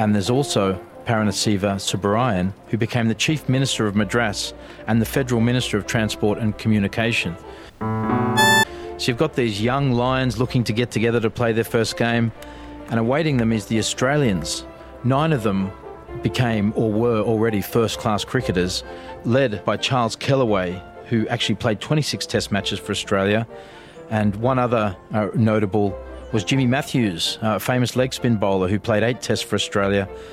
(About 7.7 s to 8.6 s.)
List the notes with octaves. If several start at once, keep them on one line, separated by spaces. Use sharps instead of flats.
A2
A2
B2
G3 A5